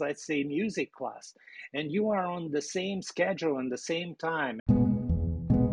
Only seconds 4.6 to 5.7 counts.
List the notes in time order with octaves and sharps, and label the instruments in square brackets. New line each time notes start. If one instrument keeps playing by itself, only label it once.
[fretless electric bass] B2 G#3 B3
E2
B2 G#3 B3